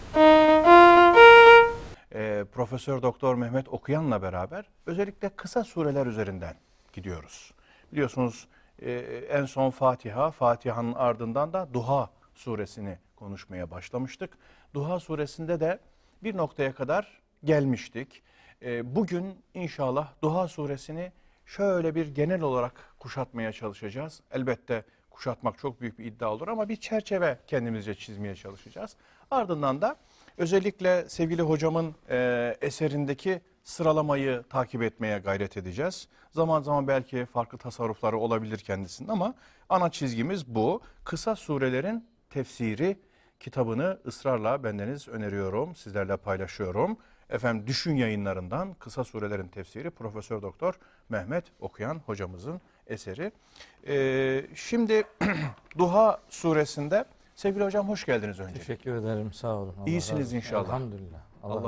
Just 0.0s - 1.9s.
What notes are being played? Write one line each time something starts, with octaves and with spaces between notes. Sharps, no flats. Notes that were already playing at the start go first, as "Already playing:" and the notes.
D#4
F4
A#4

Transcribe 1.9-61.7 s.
e, Profesör Doktor Mehmet Okuyan'la beraber özellikle kısa sureler üzerinden gidiyoruz. Biliyorsunuz e, en son Fatiha, Fatiha'nın ardından da Duha suresini konuşmaya başlamıştık. Duha suresinde de bir noktaya kadar gelmiştik. E, bugün inşallah Duha suresini şöyle bir genel olarak kuşatmaya çalışacağız. Elbette kuşatmak çok büyük bir iddia olur ama bir çerçeve kendimizce çizmeye çalışacağız. Ardından da özellikle sevgili hocamın e, eserindeki sıralamayı takip etmeye gayret edeceğiz. Zaman zaman belki farklı tasarrufları olabilir kendisinin ama ana çizgimiz bu. Kısa surelerin tefsiri kitabını ısrarla bendeniz öneriyorum, sizlerle paylaşıyorum. Efendim Düşün yayınlarından kısa surelerin tefsiri Profesör Doktor Mehmet Okuyan hocamızın eseri. Ee, şimdi Duha suresinde sevgili hocam hoş geldiniz önce. Teşekkür ederim. Sağ olun. Allah İyisiniz razı inşallah. Elhamdülillah. Allah,